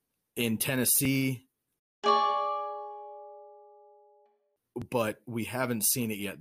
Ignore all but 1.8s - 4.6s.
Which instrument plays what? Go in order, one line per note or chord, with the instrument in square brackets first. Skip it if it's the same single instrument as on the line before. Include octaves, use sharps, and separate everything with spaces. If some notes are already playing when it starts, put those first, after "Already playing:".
[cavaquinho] G#4 D5 C#6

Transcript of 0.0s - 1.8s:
in Tennessee,